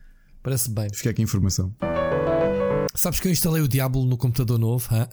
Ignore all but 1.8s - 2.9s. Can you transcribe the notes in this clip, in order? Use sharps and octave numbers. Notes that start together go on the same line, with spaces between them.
E2 D5
C#5
D3 B4
E4
G2 B4
C#5
D3